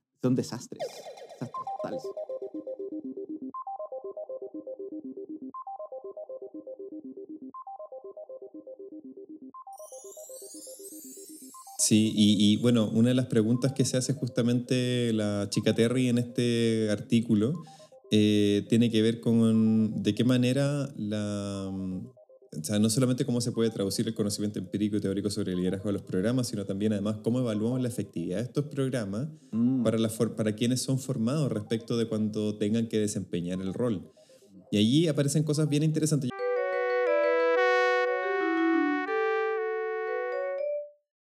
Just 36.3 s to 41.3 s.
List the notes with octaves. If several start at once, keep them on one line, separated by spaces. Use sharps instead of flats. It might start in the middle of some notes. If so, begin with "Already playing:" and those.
Already playing: G4
B4
F#4 C#5
B4
B4
E4 D5
B4
B4
F#4
F#4 C#5
G4
E4
E4
D4
G4 A4
F#4
B4
C#5
D5